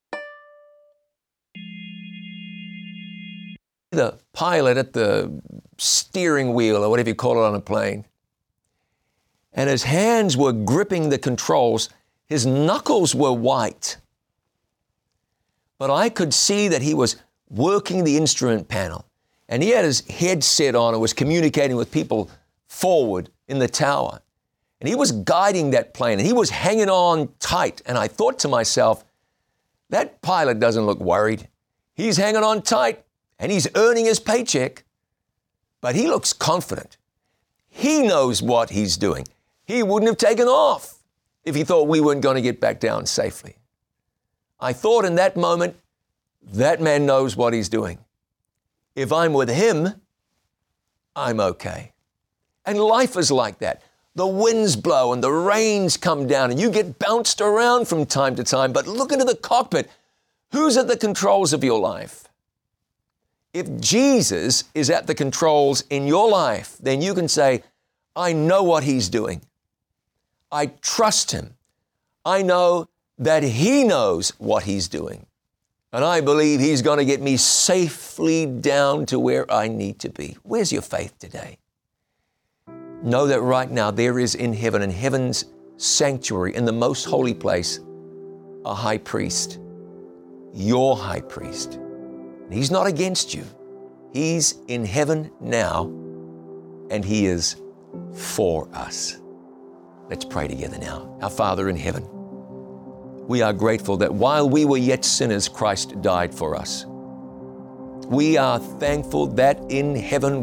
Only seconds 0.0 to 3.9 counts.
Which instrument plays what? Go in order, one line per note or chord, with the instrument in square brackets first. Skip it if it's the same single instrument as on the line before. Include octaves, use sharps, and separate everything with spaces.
[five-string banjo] D5
[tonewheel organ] F3 G#3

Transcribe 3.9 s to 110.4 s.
the pilot at the steering wheel or whatever you call it on a plane. And his hands were gripping the controls. His knuckles were white. But I could see that he was working the instrument panel. And he had his headset on and was communicating with people forward in the tower. And he was guiding that plane and he was hanging on tight. And I thought to myself, that pilot doesn't look worried. He's hanging on tight and he's earning his paycheck, but he looks confident. He knows what he's doing. He wouldn't have taken off if he thought we weren't going to get back down safely. I thought in that moment, that man knows what he's doing. If I'm with him, I'm okay. And life is like that. The winds blow and the rains come down and you get bounced around from time to time. But look into the cockpit. Who's at the controls of your life? If Jesus is at the controls in your life, then you can say, I know what he's doing. I trust him. I know that he knows what he's doing. And I believe he's going to get me safely down to where I need to be. Where's your faith today? Know that right now there is in heaven, in heaven's sanctuary, in the most holy place, a high priest, your high priest. He's not against you. He's in heaven now, and He is for us. Let's pray together now. Our Father in heaven, we are grateful that while we were yet sinners, Christ died for us. We are thankful that in heaven